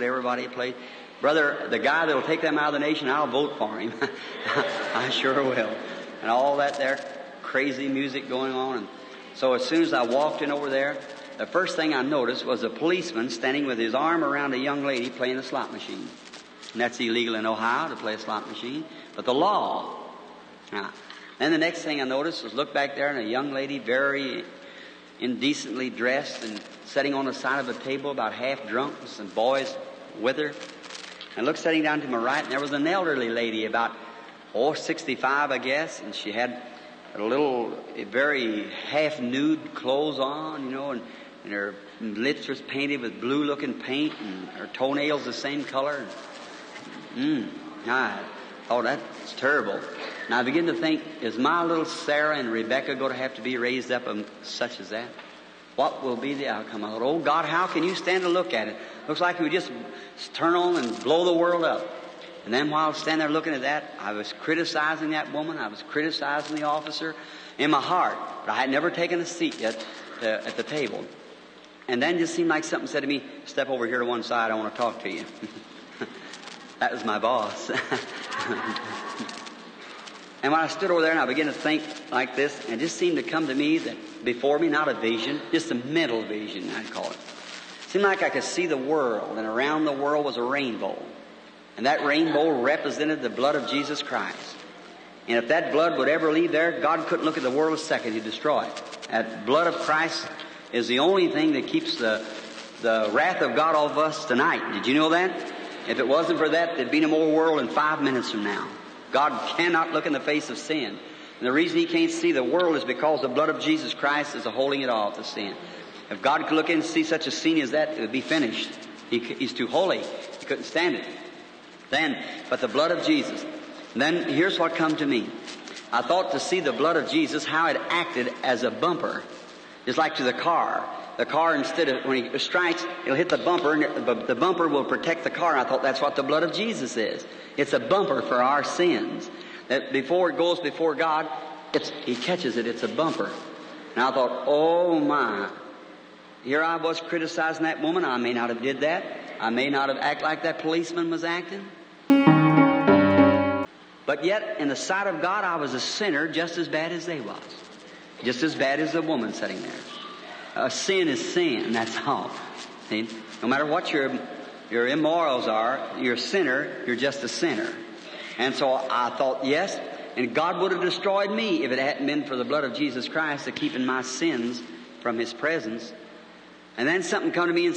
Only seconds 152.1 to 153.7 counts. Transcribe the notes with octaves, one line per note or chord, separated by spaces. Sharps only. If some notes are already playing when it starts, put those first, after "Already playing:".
Already playing: C#4
D#3
C#4
G2
C#4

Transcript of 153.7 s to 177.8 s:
But yet, in the sight of God, I was a sinner just as bad as they was. Just as bad as the woman sitting there. A sin is sin, that's all. See? No matter what your, your immorals are, you're a sinner, you're just a sinner. And so I thought, yes, and God would have destroyed me if it hadn't been for the blood of Jesus Christ to keeping my sins from His presence. And then something come to me and